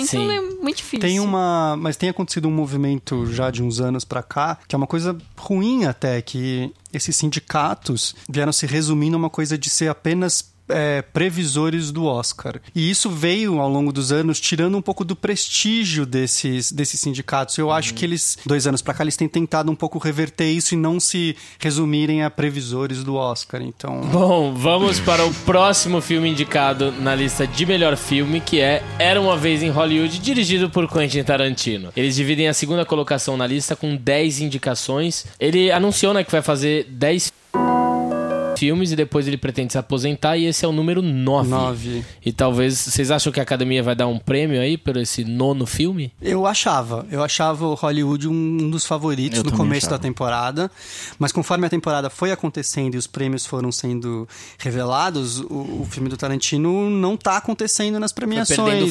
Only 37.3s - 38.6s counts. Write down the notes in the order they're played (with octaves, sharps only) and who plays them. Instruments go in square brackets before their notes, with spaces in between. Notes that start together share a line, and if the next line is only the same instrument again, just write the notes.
[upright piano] F#2 E3 B3 F#4 [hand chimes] B5
[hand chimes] F#5
D5
C#5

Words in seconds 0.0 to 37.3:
Então Sim. é muito difícil. Tem uma, mas tem acontecido um movimento já de uns anos pra cá, que é uma coisa ruim até, que esses sindicatos vieram se resumindo a uma coisa de ser apenas é, previsores do Oscar. E isso veio ao longo dos anos tirando um pouco do prestígio desses, desses sindicatos. Eu uhum. acho que eles, dois anos para cá, eles têm tentado um pouco reverter isso e não se resumirem a previsores do Oscar. Então. Bom, vamos para o próximo filme indicado na lista de melhor filme, que é Era uma Vez em Hollywood, dirigido por Quentin Tarantino. Eles dividem a segunda colocação na lista com 10 indicações. Ele anunciou né, que vai fazer 10